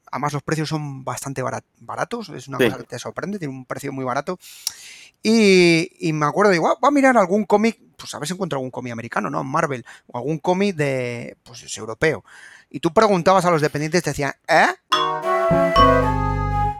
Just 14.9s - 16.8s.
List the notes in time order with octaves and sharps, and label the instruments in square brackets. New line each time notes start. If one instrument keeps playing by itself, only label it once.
[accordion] D#3 D#4 F#4 [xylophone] C6 D#6
[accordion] G3 F#4 [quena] E5
[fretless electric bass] F3 [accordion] C#4
[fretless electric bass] G1 D3 C4 [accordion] B4 C5 D#5 [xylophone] C#6
[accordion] G#4 [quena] A5
[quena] G#5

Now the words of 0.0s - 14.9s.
Además, los precios son bastante baratos, es una cosa que te sorprende, tiene un precio muy barato. Y, me acuerdo, digo, va a mirar algún cómic, pues a ver si encuentro algún cómic americano, ¿no? Marvel, o algún cómic de, pues, europeo. Y tú preguntabas a los dependientes, te decían, ¿eh?